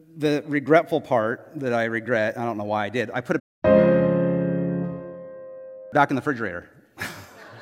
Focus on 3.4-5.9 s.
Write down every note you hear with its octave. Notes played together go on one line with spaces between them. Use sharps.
F2 C#3 F3 G#3 C5 D#5